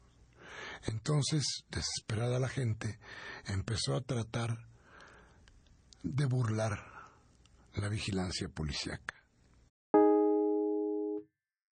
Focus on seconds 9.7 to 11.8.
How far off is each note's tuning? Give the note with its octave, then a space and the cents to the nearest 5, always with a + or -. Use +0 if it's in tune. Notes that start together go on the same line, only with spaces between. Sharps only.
D#4 +0 G#4 +0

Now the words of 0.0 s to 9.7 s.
Entonces, desesperada la gente, empezó a tratar de burlar la vigilancia policíaca.